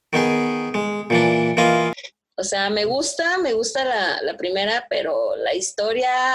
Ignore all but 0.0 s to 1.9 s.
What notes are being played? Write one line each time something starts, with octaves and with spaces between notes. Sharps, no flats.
D#3 B3 D#4 G#4
G#3
A#2 E3 D4
E3 A#3 F4 D#5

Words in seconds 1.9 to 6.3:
O sea, me gusta, me gusta la, la primera, pero la historia